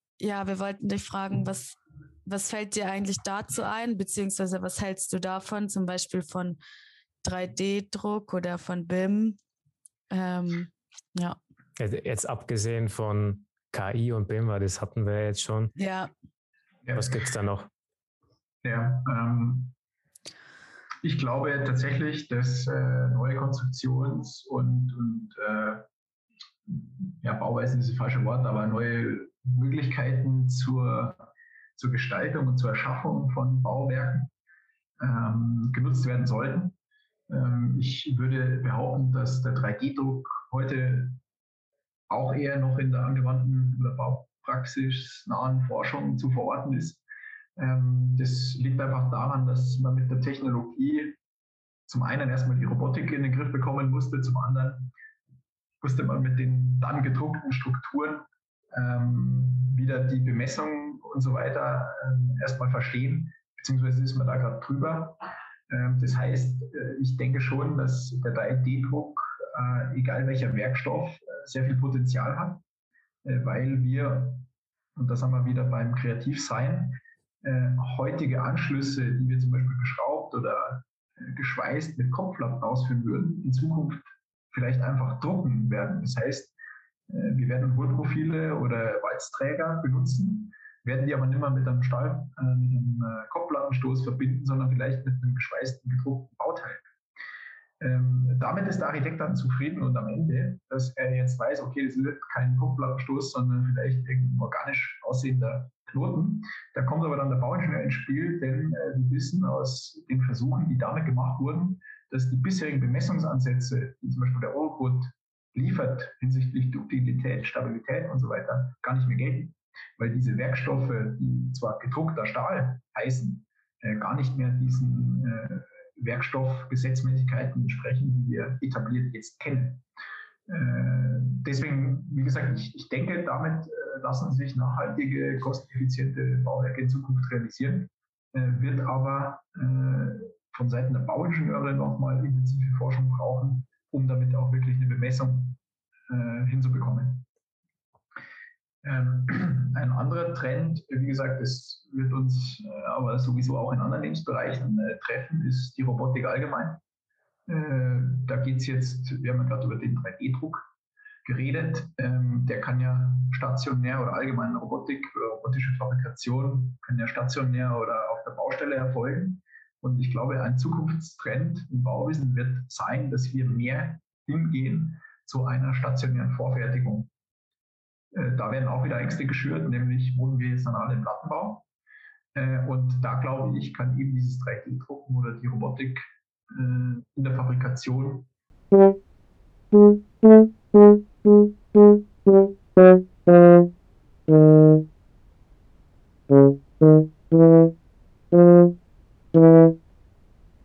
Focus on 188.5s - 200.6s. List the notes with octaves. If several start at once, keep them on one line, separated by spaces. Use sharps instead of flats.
G3
G#3
A3
G#3
G#3
G#3
G3
F#3
F3
D#3
C#3
D#3
E3
F3
E3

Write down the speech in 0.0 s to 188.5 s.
ja, wir wollten dich fragen, was, was fällt dir eigentlich dazu ein, beziehungsweise was hältst du davon, zum Beispiel von 3D-Druck oder von BIM? Ähm, ja. Jetzt abgesehen von KI und BIM, weil das hatten wir jetzt schon. Ja. Was gibt es da noch? Ja, ähm, ich glaube tatsächlich, dass äh, neue Konstruktions- und, und äh, ja, Bauweisen ist das falsche Wort, aber neue Möglichkeiten zur, zur Gestaltung und zur Erschaffung von Bauwerken ähm, genutzt werden sollten. Ähm, ich würde behaupten, dass der 3D-Druck heute auch eher noch in der angewandten oder baupraxisnahen Forschung zu verorten ist. Ähm, das liegt einfach daran, dass man mit der Technologie zum einen erstmal die Robotik in den Griff bekommen musste, zum anderen musste man mit den dann gedruckten Strukturen ähm, wieder die Bemessung und so weiter ähm, erstmal verstehen, beziehungsweise ist man da gerade drüber. Das heißt, äh, ich denke schon, dass der 3D-Druck, äh, egal welcher Werkstoff, äh, sehr viel Potenzial hat, weil wir, und das haben wir wieder beim Kreativsein, äh, heutige Anschlüsse, die wir zum Beispiel geschraubt oder äh, geschweißt mit Kopflappen ausführen würden, in Zukunft vielleicht einfach drucken werden. Das heißt, äh, wir werden Hohlprofile oder Walzträger benutzen, werden die aber nicht mehr mit einem Stahl, äh, mit einem äh, Kopfplattenstoß verbinden, sondern vielleicht mit einem geschweißten, gedruckten Bauteil. Ähm, damit ist der Architekt dann zufrieden und am Ende, dass er jetzt weiß, okay, das ist kein Kopfplattenstoß, sondern vielleicht irgendein organisch aussehender Knoten. Da kommt aber dann der Bauingenieur ins Spiel, denn äh, wir wissen aus den Versuchen, die damit gemacht wurden, dass die bisherigen Bemessungsansätze, die zum Beispiel der Eurocode liefert hinsichtlich Duktilität, Stabilität und so weiter, gar nicht mehr gelten. Weil diese Werkstoffe, die zwar gedruckter Stahl heißen, äh, gar nicht mehr diesen äh, Werkstoffgesetzmäßigkeiten entsprechen, die wir etabliert jetzt kennen. Äh, deswegen, wie gesagt, ich, ich denke, damit äh, lassen sich nachhaltige, kosteneffiziente Bauwerke in Zukunft realisieren, äh, wird aber von Seiten der Bauingenieure nochmal intensive Forschung brauchen, um damit auch wirklich eine Bemessung hinzubekommen. Ähm, ein anderer Trend, wie gesagt, das wird uns aber sowieso auch in anderen Lebensbereichen treffen, ist die Robotik allgemein. Äh, da geht es jetzt, wir haben ja gerade über den 3D-Druck geredet. Ähm, der kann ja stationär oder allgemein Robotik oder robotische Fabrikation kann ja stationär oder auf der Baustelle erfolgen. Und ich glaube, ein Zukunftstrend im Bauwesen wird sein, dass wir mehr hingehen zu einer stationären Vorfertigung. Äh, da werden auch wieder Ängste geschürt, nämlich wohnen wir jetzt dann alle im Plattenbau. Äh, und da glaube ich, kann eben dieses 3D-Drucken oder die Robotik äh, in der Fabrikation